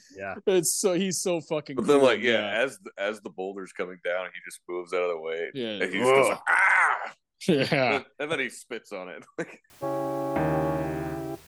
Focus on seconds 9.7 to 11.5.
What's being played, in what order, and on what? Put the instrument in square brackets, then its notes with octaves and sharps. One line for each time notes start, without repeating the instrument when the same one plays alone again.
[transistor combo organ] C#3 E4 G4 [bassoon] C#4
[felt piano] D#2 D#3